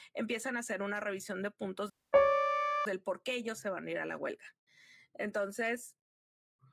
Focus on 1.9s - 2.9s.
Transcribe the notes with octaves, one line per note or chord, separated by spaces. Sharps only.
C#5 D5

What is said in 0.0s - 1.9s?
empiezan a hacer una revisión de puntos